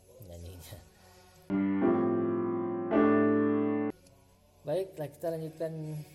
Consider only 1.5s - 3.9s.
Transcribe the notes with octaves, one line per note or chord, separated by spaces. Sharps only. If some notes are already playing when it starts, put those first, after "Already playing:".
Already playing: G2 G3 D4
A2 F3 C4 G4
A2 A3 D4 G4